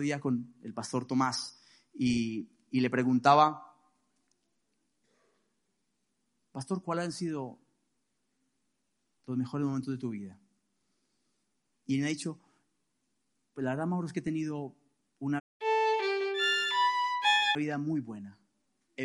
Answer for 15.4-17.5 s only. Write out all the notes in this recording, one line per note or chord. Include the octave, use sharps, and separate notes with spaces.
A4
G4
F6 A6
B5
G#5 A6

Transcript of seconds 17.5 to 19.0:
vida muy buena. He